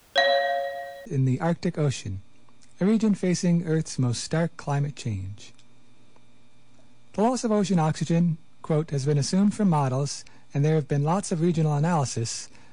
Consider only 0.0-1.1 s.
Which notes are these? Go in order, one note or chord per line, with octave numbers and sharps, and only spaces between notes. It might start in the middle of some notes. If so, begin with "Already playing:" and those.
C#5 F5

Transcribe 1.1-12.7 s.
in the Arctic Ocean, a region facing Earth's most stark climate change. The loss of ocean oxygen, quote, has been assumed from models, and there have been lots of regional analysis